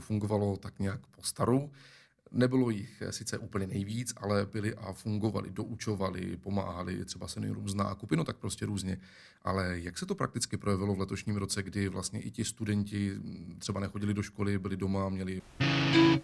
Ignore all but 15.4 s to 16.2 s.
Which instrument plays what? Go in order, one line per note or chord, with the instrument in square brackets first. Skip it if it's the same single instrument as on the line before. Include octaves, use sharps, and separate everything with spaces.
[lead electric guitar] C#3 E3
[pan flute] E4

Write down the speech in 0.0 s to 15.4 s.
fungovalo tak nějak po staru, Nebylo jich sice úplně nejvíc, ale byli a fungovali, doučovali, pomáhali třeba seniorům z nákupy, no tak prostě různě. Ale jak se to prakticky projevilo v letošním roce, kdy vlastně i ti studenti třeba nechodili do školy, byli doma, měli